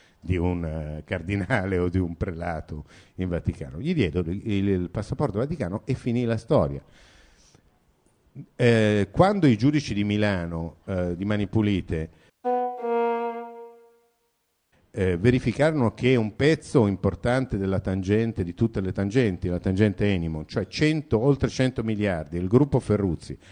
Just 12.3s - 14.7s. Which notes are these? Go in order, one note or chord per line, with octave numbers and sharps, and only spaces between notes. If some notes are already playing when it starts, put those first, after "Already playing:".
B3
A#3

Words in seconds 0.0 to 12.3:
di un uh, cardinale o di un prelato in Vaticano. Gli diedero il passaporto vaticano e finì la storia. Eh, quando i giudici di Milano, eh, di Mani Pulite,